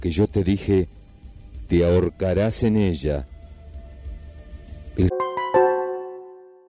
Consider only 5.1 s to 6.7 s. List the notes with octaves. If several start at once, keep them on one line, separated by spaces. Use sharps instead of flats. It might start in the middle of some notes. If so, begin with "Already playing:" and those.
Already playing: F#4 C5
C6
B5
F#4 C5 A5